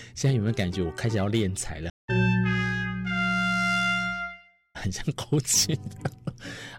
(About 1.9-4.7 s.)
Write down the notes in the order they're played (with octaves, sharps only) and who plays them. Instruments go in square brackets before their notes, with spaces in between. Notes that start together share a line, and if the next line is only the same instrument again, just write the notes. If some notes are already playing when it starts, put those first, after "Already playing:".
[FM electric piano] A#1 F#3 G6 [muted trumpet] A5
[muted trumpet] G#4
F5